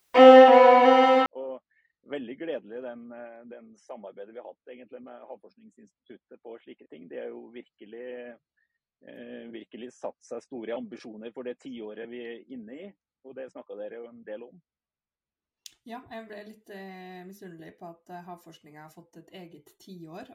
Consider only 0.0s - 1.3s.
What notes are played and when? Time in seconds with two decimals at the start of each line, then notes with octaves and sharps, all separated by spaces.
0.14 C4
0.50 B3
0.85 C4